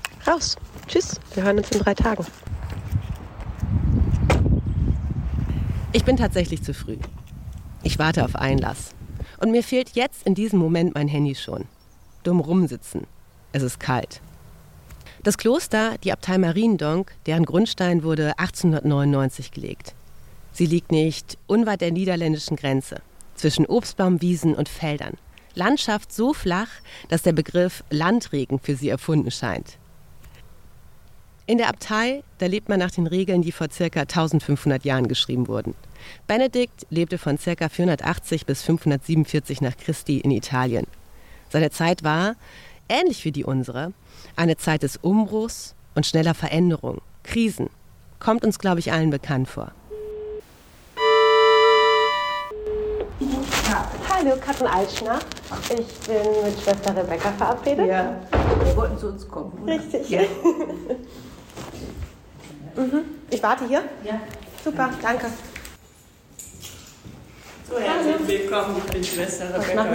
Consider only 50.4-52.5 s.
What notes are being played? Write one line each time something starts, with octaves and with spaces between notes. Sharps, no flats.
A4 D5 B5